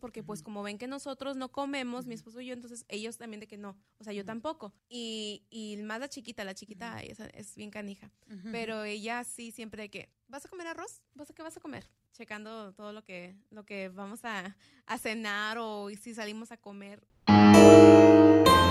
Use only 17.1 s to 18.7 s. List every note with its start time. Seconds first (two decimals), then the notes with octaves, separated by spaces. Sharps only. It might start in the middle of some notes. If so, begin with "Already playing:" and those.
17.29 G#2 G#3 D#4 G#5
17.54 E4 G#4 A#4 D5
18.46 F2 C5